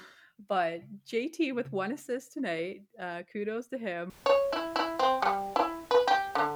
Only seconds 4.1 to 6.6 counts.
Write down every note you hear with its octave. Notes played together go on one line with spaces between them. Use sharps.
C#5
E4
E4
C4
G3
E4
B4
G4
D3